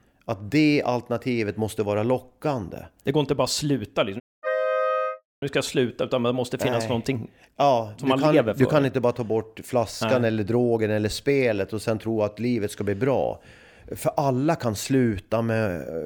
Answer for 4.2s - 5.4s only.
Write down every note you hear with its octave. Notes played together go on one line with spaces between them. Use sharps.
C5 D#5